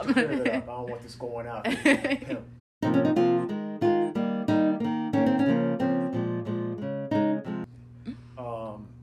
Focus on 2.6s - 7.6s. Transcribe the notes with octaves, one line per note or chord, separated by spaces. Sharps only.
C3 F3 A#3 D#4
C#4
D#4
C3 F3 A#3 F4
D#3 G#3
D#3 G#3 F4
D#3 G3 A#3
D#3 G3 A#3 D#4
D#3 A#3
D#3 A#3 C#4
C4
C#4
C#3 F3 A#3
C#3 F3 A#3 C4
A#2 F3 G#3
A#2 F3 G#3
C#3 G#3
C#3 G#3 D#4
C3 F3 G#3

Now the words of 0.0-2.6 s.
up. to clear it up, I don't want this going out. there, I'm a